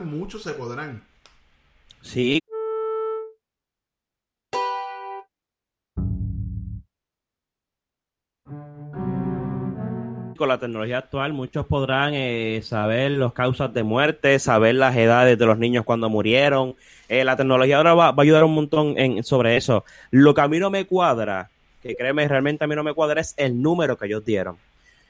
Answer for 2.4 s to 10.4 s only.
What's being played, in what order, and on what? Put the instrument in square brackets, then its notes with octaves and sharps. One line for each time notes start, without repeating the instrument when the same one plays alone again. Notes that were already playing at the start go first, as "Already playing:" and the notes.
[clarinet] A4
[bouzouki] G4 B4
[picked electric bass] D1 G#1 F#2
[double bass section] D3
G1 C3 F#3 G3 C4
B2 F#3 A3 A#3